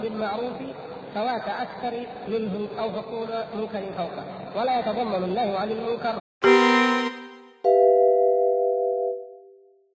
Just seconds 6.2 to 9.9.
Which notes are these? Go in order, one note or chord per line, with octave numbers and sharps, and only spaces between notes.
B3 C4 G4 A#4 C6
G4 B4 E5 F5